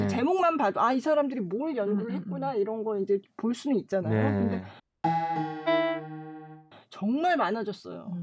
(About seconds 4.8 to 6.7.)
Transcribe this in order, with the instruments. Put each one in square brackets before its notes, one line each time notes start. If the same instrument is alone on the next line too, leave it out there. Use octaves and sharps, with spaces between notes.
[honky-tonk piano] E3
D#3
[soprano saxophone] E4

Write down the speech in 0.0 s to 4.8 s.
이제 제목만 봐도 아 이 사람들이 뭘 연구를 음, 음, 했구나 이런 거 이제 볼 수는 있잖아요. 네. 근데